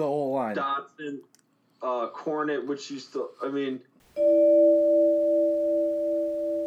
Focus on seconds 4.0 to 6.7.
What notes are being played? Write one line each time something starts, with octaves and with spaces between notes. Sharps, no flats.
E4 D5